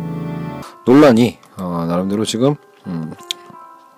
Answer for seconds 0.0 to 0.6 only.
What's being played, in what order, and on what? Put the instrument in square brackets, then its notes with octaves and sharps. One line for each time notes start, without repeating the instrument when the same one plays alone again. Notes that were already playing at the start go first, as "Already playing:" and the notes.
Already playing: [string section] E2 C#3 F#3 A3 D4 [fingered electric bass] E3